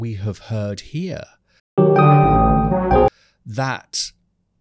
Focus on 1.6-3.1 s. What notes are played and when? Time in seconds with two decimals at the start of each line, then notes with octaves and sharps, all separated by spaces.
1.78 D#3 F#3 G4
1.96 D3 G5 D#6
2.23 A1
2.71 F#3
2.91 B1 G#4 C5 G5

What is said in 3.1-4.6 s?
that